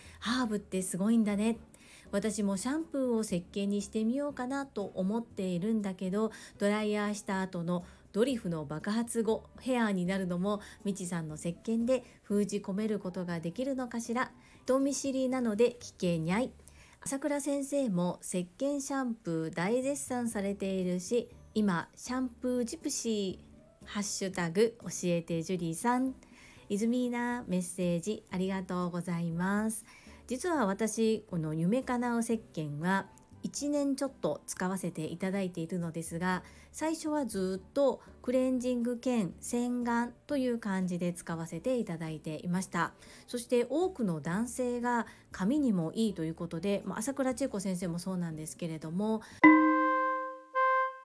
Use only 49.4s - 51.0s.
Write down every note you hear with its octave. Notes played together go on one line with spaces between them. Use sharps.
D#4 C5
C5